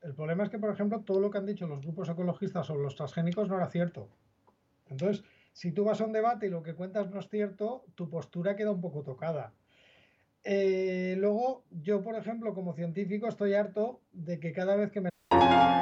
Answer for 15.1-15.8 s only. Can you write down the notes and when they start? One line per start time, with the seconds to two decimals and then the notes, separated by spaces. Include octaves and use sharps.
15.31 F1 F2 F3 C#4 F4 A#5
15.41 G#5
15.51 F5
15.60 G#5